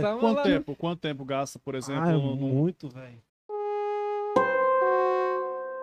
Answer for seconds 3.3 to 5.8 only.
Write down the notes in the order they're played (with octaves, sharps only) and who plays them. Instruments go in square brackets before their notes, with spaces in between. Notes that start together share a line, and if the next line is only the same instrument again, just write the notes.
[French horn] G#4
[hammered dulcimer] C5
[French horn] F#4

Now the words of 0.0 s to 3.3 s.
velho, Quanto ela- tempo? Quanto tempo gasta, por exemplo, ah, é num- muito, velho.